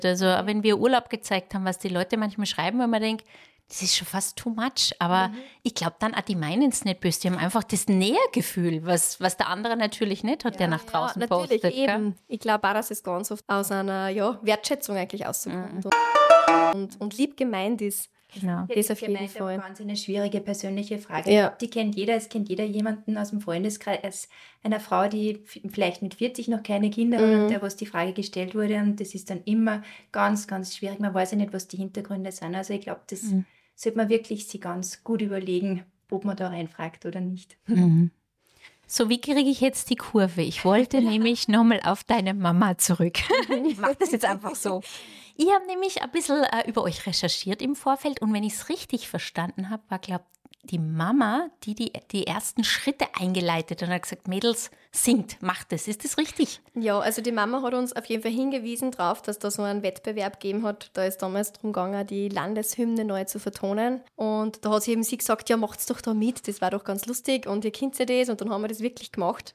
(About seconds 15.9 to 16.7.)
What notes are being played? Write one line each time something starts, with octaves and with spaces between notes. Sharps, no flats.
A#4
D5
E5
E3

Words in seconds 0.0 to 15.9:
Also, wenn wir Urlaub gezeigt haben, was die Leute manchmal schreiben, wenn man denkt, das ist schon fast too much. Aber mhm. ich glaube dann, auch die meinen es nicht böse. Die haben einfach das Nähergefühl, was, was der andere natürlich nicht hat, ja, der nach draußen ja, natürlich postet. Eben. Ich glaube auch, dass es ganz oft aus einer ja, Wertschätzung eigentlich auskommt mhm.